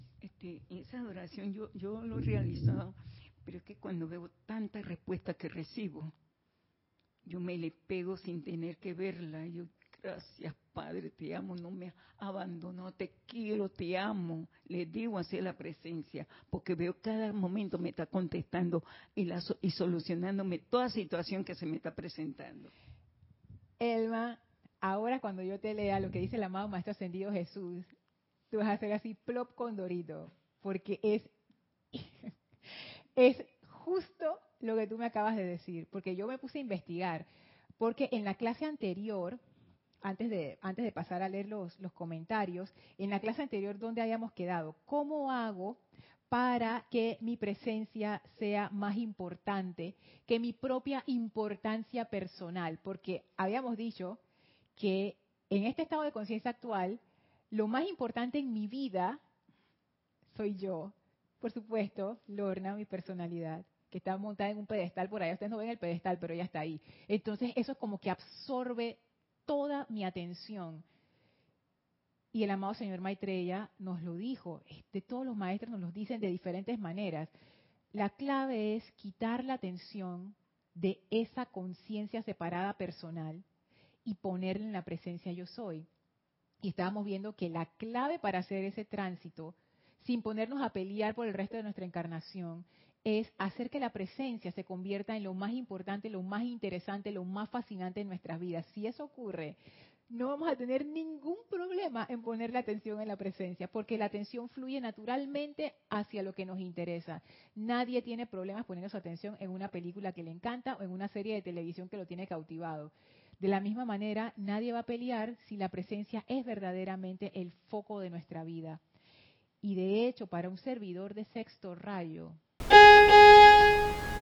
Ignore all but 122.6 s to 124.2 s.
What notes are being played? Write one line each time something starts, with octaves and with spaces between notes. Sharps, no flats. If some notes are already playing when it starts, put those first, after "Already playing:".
G#4
G#4